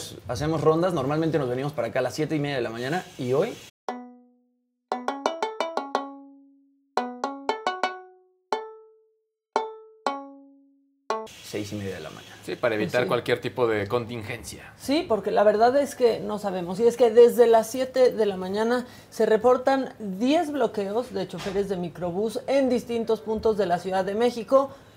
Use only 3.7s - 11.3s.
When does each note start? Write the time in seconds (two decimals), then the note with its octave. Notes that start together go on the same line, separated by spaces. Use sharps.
3.88 B3
4.92 B3
5.08 C#4
5.26 E4
5.42 A4
5.60 E4
5.77 C#4
5.95 C#4
6.97 B3
7.24 C#4
7.49 A4
7.67 F#4
7.83 F#4
8.52 A4
9.56 A4
10.06 C#4
11.10 A3